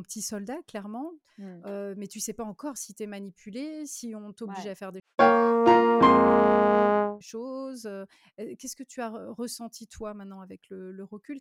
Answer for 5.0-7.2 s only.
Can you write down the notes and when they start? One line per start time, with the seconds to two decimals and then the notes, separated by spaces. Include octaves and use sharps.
5.19 A#3 C#5 F5 G5
5.66 F4 A#5
6.00 F2 G#3 C6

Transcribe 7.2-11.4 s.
choses. Qu'est-ce que tu as ressenti, toi, maintenant, avec le, le recul?